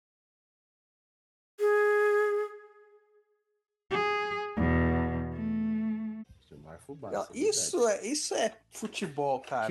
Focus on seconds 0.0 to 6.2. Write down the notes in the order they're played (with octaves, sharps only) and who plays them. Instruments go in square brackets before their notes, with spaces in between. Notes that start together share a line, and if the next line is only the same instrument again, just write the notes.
[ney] G#4
[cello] G#4
E2 B2
A3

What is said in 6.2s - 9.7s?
Gilmar Fubá. Isso é, isso é futebol, cara.